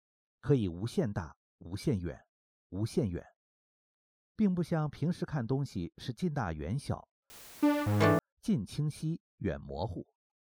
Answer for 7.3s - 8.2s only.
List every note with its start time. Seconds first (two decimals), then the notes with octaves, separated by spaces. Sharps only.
7.63 D4
7.86 G#2
8.00 E3 A3 D4